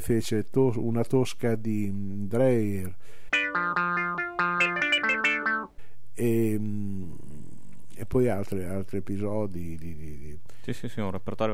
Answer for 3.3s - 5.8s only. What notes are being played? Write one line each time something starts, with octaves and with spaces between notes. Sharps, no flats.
D4 B4
F3
F3
F4
F4
F3
F4 C5
D5
D4
D5
A3
C5
D4 A4
A3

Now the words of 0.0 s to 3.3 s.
fece to- una tosca di mh, Dreyer